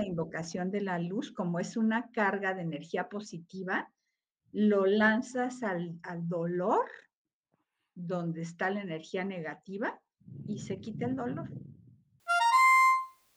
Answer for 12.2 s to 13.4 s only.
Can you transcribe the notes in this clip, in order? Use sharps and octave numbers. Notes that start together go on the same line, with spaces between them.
F5
A#5
C6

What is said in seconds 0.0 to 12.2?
invocación de la luz, como es una carga de energía positiva, lo lanzas al, dolor, donde está la energía negativa, y se quita el dolor.